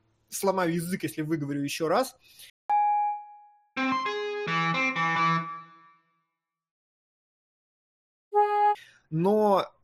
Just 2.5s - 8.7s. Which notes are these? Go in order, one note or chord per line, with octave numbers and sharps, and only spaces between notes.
G#5
C4
C6
G#4
E3
C4
E3
E3
G#4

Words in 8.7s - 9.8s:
но э,